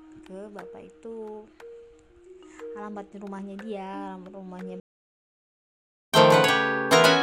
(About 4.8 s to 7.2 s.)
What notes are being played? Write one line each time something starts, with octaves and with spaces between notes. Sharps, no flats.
D#3 F3 A3 G5
C#3 B4 F#5
G4 C#5
E3 B3 E4 F4 A#4 A#5
B3 C#4 F#4 E5 G#5